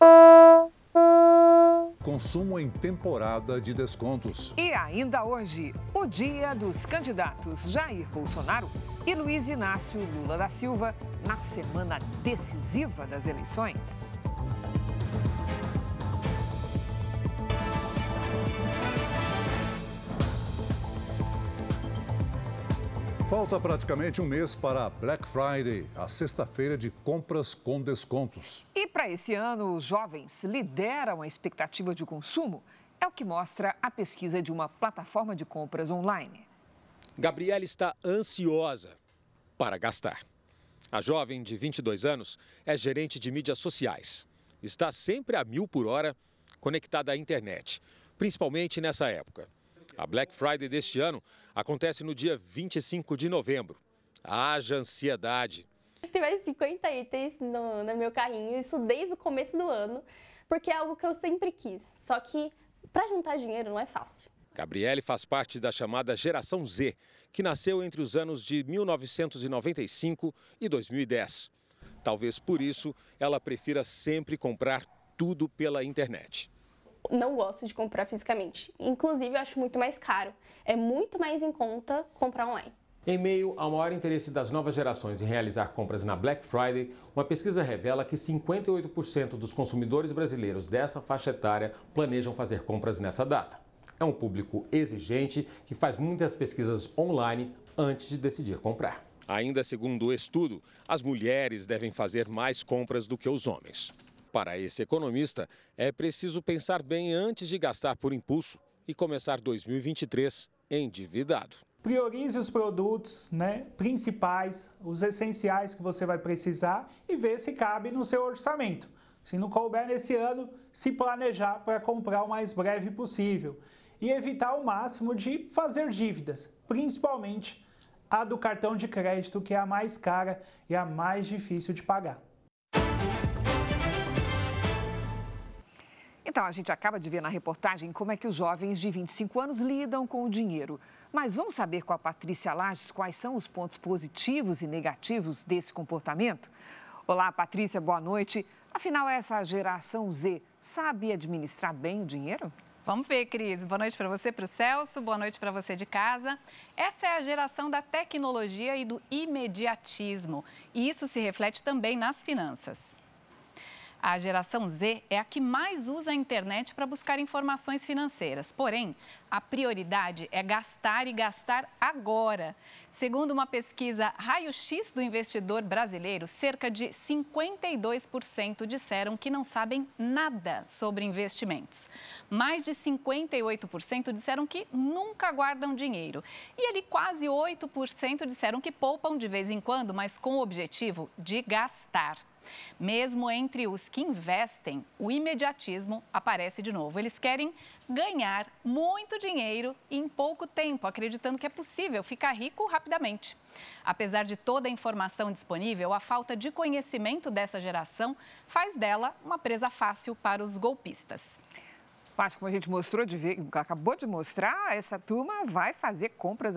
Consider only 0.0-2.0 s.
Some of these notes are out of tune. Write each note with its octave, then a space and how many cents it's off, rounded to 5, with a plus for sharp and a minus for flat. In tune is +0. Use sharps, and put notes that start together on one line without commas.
E4 +0
E4 +35